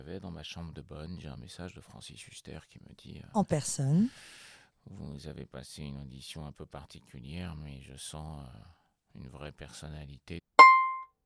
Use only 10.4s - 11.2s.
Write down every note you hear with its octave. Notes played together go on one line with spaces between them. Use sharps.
C6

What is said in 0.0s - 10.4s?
y avait dans ma chambre de bonne, j'ai un message de Francis Huster qui me dit euh, En personne. Vous avez passé une audition un peu particulière, mais je sens euh, une vraie personnalité,